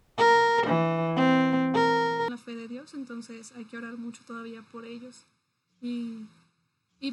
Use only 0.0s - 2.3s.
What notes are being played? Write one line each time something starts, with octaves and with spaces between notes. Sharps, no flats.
A#4
E3
C4
A#4